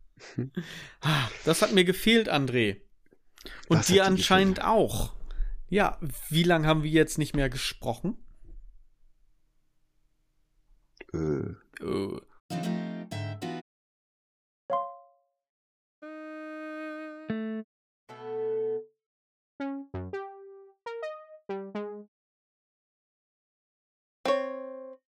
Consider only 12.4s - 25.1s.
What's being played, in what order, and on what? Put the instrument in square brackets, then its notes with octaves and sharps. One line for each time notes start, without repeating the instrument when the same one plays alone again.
[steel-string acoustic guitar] C#3 E3 C4 D4 D#4 F4
F3 A3 C4 D#4 F4 G4
G#2 D3 E5 G5
E3 B3 D#4 F4 F#4 B4
[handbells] C#5 F5 C6
[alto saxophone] D#4
[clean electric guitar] A3
[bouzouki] B2 A3 B3 A4
[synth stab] C#4
F#2
G4
A#4
D#5
G3
G#3
[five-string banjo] C4 C#5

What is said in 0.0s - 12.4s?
Ah, das hat mir gefehlt, André. Und das dir anscheinend gefehlt. auch. Ja, wie lange haben wir jetzt nicht mehr gesprochen? Äh, äh,